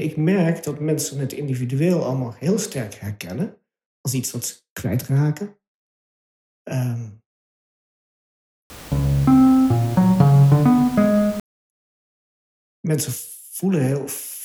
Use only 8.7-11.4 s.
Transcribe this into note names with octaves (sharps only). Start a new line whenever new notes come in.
C#2
C4
A#2
F#3
C#3
D3
B3
G#3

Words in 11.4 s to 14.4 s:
mensen voelen heel,